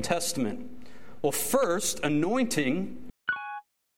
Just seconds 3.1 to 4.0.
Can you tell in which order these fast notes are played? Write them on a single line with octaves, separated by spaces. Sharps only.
F#6 C#6 G#5